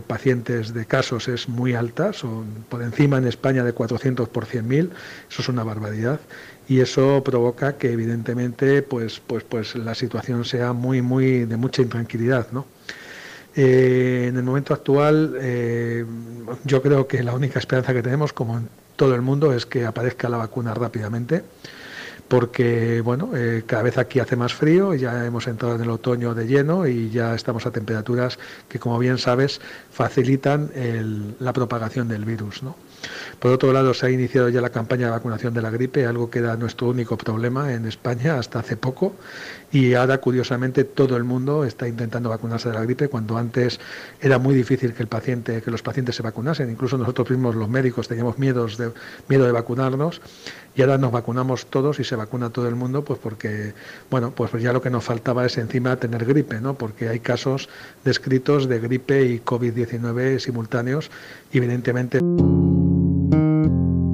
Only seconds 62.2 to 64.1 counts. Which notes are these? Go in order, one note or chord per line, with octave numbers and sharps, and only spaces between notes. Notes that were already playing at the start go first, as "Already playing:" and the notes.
Already playing: F3
F2 C#3
D#3
F2 C3